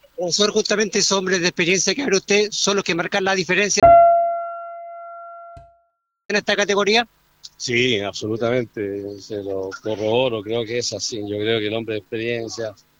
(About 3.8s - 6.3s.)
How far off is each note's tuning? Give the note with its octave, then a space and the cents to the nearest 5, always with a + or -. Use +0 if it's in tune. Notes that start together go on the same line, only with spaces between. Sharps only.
F5 -40